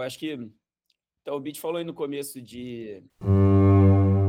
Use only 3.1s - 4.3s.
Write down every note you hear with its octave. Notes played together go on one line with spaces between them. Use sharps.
G2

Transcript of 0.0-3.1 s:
Acho que então, o Bit falou aí no começo de.